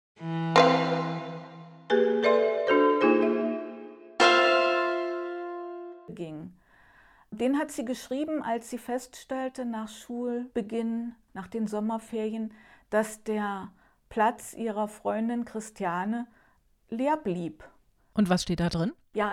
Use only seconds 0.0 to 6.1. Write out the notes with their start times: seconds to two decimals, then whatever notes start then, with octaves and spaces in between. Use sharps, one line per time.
0.20 E3
0.56 C4 B4 F5
1.90 A#3 G4 G#4 B4 G#5
2.23 A4 B4 D5 E5 C6
2.67 D4 F#4 A4 C5
3.01 A#3 D#4 F4 G#4 C5
3.22 E5
4.20 F4 C5 E5 F5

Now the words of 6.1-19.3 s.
ging. Den hat sie geschrieben, als sie feststellte nach Schulbeginn, nach den Sommerferien, dass der Platz ihrer Freundin Christiane leer blieb. Und was steht da drin? Ja,